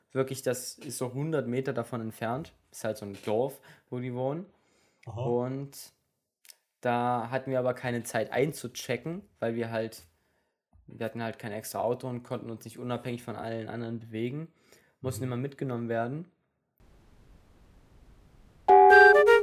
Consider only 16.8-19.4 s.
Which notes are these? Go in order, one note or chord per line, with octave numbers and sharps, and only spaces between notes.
G4 F#5 G#5
G#4 G6
D5
A#4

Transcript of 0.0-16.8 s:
wirklich, das ist so 100 Meter davon entfernt. Ist halt so ein Dorf, wo die wohnen. Aha. Und da hatten wir aber keine Zeit einzuchecken, weil wir halt, wir hatten halt kein extra Auto und konnten uns nicht unabhängig von allen anderen bewegen. Mussten mhm. immer mitgenommen werden.